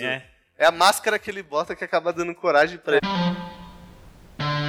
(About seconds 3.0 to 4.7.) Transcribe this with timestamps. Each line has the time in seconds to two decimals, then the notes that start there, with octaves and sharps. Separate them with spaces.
3.03 G3
3.15 F3
4.40 D3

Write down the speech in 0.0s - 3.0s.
é. É a máscara que ele bota que acaba dando coragem pra É.